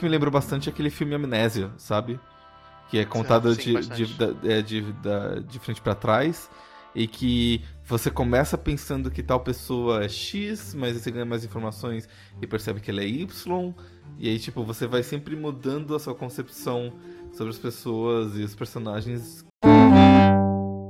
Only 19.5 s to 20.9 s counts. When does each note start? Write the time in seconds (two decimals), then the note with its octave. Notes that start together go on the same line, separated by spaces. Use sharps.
19.64 A2 A3 D4
19.79 C4
19.94 G2 G3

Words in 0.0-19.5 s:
que me lembrou bastante é aquele filme Amnésia, sabe? Que é contado sim, de, de, é, de, da- de frente pra trás. E que você começa pensando que tal pessoa é X, mas você ganha mais informações e percebe que ela é Y. E aí, tipo, você vai sempre mudando a sua concepção sobre as pessoas e os personagens